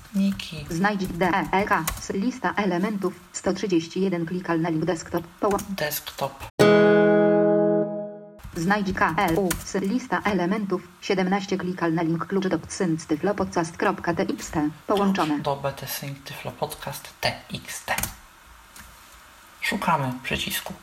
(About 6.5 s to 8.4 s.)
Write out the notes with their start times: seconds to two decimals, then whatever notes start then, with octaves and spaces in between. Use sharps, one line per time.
6.59 E3 G#3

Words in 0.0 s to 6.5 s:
niki, Znajdź D. E. K. S. Lista elementów. 131 klikalne link desktop. Poła- desktop,